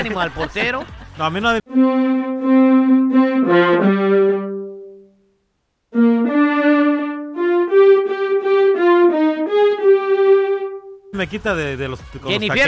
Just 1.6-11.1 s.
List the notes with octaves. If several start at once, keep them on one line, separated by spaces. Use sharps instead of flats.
C4
C4
C4
F3
G3
A#3
D4
F4
G4
G4
G4
F4
D#4
G#4
G4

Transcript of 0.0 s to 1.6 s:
ánimo al portero. No, a mí nadie